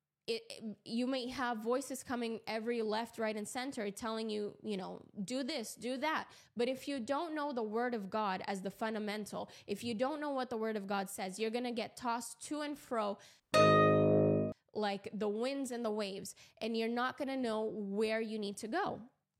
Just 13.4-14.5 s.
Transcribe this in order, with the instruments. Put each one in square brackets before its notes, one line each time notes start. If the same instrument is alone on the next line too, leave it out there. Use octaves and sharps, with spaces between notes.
[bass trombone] G#1 [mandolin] D#5